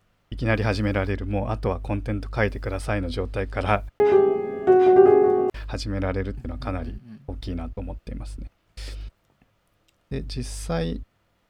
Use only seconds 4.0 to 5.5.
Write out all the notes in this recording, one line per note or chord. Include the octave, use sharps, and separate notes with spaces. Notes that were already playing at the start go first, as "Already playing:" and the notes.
Already playing: G#4
G4
F#4
F#4
G4
G#4
F#4